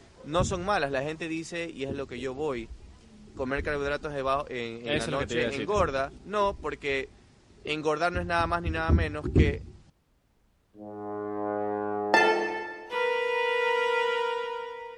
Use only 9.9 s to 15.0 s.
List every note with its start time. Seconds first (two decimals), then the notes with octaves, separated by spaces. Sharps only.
10.75 G#2
12.14 F4 A4 A5
12.88 A#4 B4 A#5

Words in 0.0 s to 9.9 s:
no son malas. La gente dice, y es lo que yo voy, comer carbohidratos en, en la noche engorda. No, porque engordar no es nada más ni nada menos que